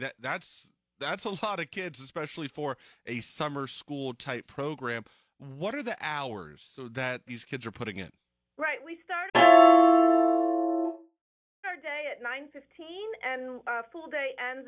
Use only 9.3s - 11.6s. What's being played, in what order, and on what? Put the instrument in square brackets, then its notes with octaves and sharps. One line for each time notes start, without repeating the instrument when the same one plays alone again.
[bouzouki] E4 F4 A4 C#5